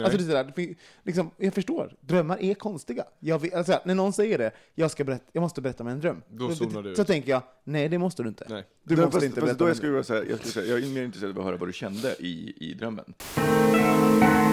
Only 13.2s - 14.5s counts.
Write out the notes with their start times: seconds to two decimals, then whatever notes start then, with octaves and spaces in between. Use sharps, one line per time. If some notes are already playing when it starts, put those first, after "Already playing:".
13.37 D#3 A3 C4
13.74 E5
13.79 D#3 A3 C4 F#5
14.22 D#3 A3 C4 F#5